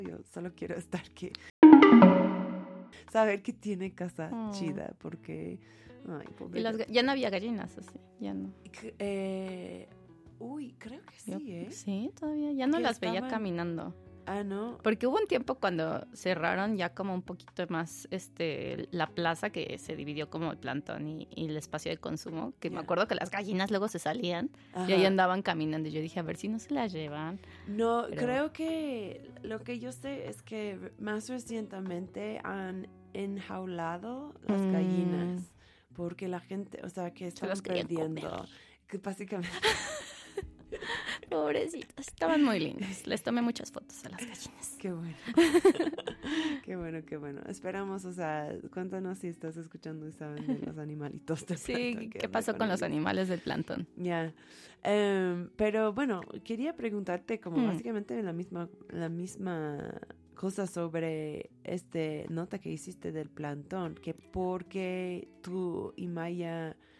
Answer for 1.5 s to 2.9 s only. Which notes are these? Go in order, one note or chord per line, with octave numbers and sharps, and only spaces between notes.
D#4
C#4
G4
A#3
F#3